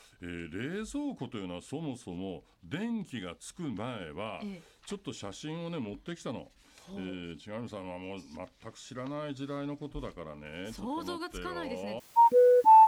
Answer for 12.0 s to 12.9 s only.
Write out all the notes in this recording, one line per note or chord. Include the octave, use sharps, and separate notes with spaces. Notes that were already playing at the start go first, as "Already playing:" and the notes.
A#5
B4
A5